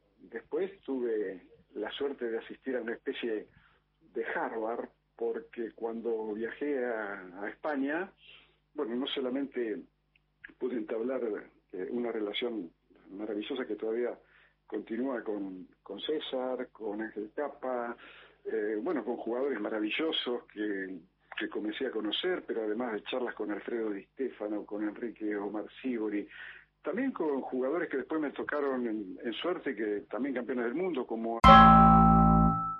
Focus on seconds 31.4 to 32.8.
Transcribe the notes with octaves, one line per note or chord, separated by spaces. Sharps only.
A1 G4 C#5 C6 E6